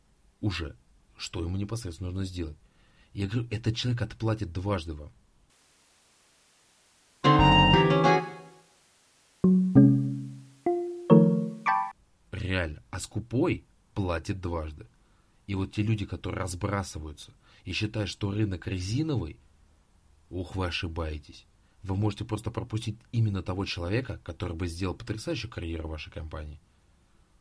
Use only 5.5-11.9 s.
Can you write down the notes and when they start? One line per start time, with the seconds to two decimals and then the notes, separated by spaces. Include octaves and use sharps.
7.24 D3 C4 D#4 C6
7.38 F#1 A#5
7.73 E3 G4
7.90 C#4
8.04 C#4 F#4 G#4 G#5
9.44 F#3
9.75 C3 G#3 C#4
10.66 F4
11.10 D#3 F3 A3 A#4 C#5
11.66 G5 A5 B5 C#6 D6